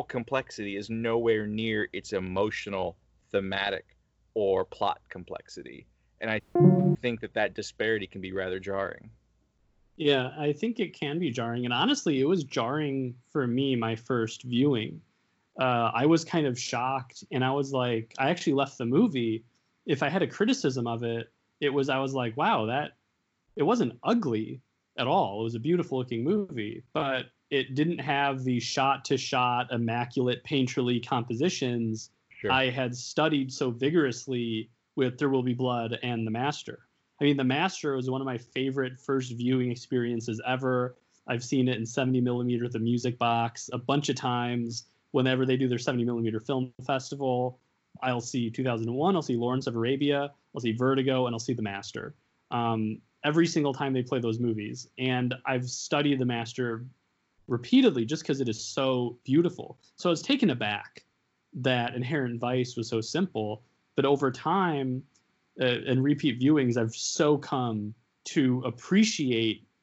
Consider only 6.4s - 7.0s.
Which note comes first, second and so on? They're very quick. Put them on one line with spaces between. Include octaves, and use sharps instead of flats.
F4 D3 F#3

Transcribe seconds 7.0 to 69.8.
think that that disparity can be rather jarring. Yeah, I think it can be jarring. And honestly it was jarring for me my first viewing uh, I was kind of shocked, and I was like, I actually left the movie. If I had a criticism of it, it was I was like, wow, that it wasn't ugly at all. It was a beautiful looking movie, but it didn't have the shot to shot, immaculate, painterly compositions sure. I had studied so vigorously with There Will Be Blood and The Master. I mean, The Master was one of my favorite first viewing experiences ever. I've seen it in 70 millimeter, the music box, a bunch of times whenever they do their 70 millimeter film festival, I'll see 2001, I'll see Lawrence of Arabia, I'll see Vertigo, and I'll see The Master. Um, every single time they play those movies. And I've studied The Master repeatedly just because it is so beautiful. So I was taken aback that Inherent Vice was so simple. But over time uh, and repeat viewings, I've so come to appreciate